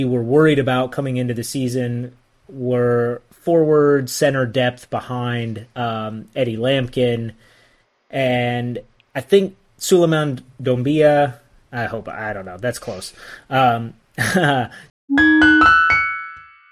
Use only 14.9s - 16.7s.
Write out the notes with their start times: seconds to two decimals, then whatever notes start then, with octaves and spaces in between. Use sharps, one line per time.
15.10 C#4
15.18 D#4 G#6
15.42 F#6
15.61 E6
15.66 F#6
15.90 C#7